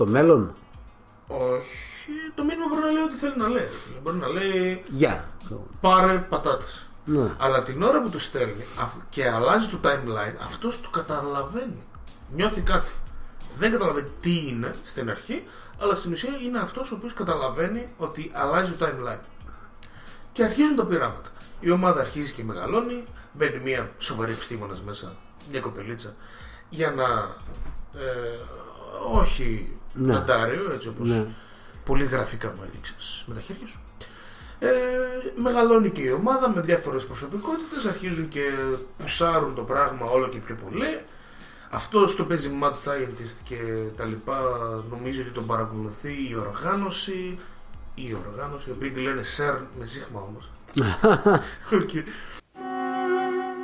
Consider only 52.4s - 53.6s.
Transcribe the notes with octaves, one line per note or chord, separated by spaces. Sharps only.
C4 F#4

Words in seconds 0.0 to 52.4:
μέλλον; όχι το μήνυμα μπορεί να λέει ό,τι θέλει να λέει μπορεί να λέει Γεια. πάρε πατάτες Ναι. Αλλά την ώρα που το στέλνει αφ- και αλλάζει το timeline, αυτός το καταλαβαίνει. Νιώθει κάτι. Δεν καταλαβαίνει τι είναι στην αρχή, αλλά στην ουσία είναι αυτός ο οποίος καταλαβαίνει ότι αλλάζει το timeline. Και αρχίζουν τα πειράματα. Η ομάδα αρχίζει και μεγαλώνει, μπαίνει μια σοβαρή επιστήμονας μέσα, μια κοπελίτσα, για να. Ε, όχι Ναι. Αντάριο, έτσι όπως Ναι. πολύ γραφικά μου έδειξες με τα χέρια σου. Ε, μεγαλώνει και η ομάδα με διάφορες προσωπικότητες αρχίζουν και πουσάρουν το πράγμα όλο και πιο πολύ αυτό το παίζει mad scientist και τα λοιπά. Νομίζει ότι τον παρακολουθεί η οργάνωση. Η οργάνωση, οι οποίοι τη λένε CERN με ζύγμα όμως. Και,